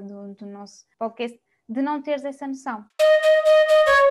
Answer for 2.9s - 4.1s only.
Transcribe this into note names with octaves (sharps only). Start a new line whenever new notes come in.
D#5
D#5
D#5
D#5
C#5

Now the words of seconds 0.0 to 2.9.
do, do, nosso podcast, de não teres essa noção.